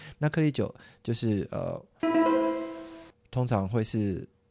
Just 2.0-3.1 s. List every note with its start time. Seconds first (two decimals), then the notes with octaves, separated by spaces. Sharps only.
2.03 E4
2.14 E4
2.26 C5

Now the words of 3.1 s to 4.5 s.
通常会是